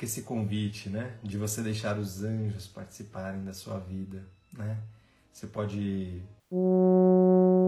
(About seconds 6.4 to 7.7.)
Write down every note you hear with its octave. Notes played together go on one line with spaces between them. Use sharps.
F#3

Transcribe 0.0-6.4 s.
esse convite, né? De você deixar os anjos participarem da sua vida, né? Você pode